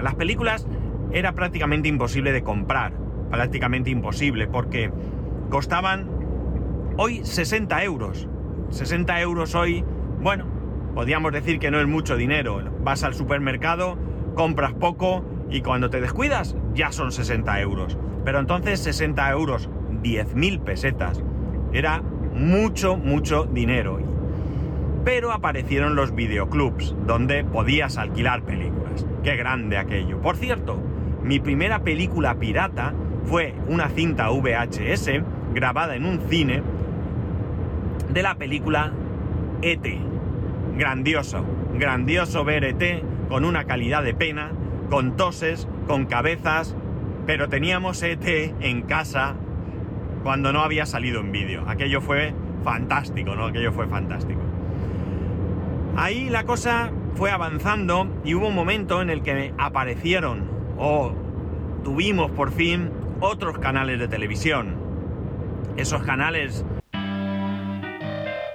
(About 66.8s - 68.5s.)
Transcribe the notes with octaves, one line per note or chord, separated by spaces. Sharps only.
G2 G3 E4
D#4 F#4 G4
G#2 D#3 D5 D#5
C5 F5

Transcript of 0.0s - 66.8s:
Las películas era prácticamente imposible de comprar, prácticamente imposible, porque costaban hoy 60 euros. 60 euros hoy, bueno, podríamos decir que no es mucho dinero. Vas al supermercado, compras poco y cuando te descuidas ya son 60 euros. Pero entonces 60 euros, 10.000 pesetas, era mucho, mucho dinero. Pero aparecieron los videoclubs, donde podías alquilar películas. Qué grande aquello. Por cierto, mi primera película pirata fue una cinta VHS grabada en un cine de la película ET. Grandioso, grandioso ver ET con una calidad de pena, con toses, con cabezas, pero teníamos ET en casa cuando no había salido en vídeo. Aquello fue fantástico, ¿no? Aquello fue fantástico. Ahí la cosa fue avanzando y hubo un momento en el que aparecieron o tuvimos por fin otros canales de televisión. Esos canales